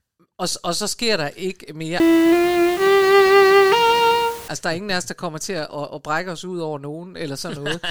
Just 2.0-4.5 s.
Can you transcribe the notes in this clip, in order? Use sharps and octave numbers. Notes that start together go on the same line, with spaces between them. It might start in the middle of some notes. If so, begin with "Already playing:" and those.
Already playing: E4
F4
G4
A#4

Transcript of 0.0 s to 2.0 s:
og, og så sker der ikke mere.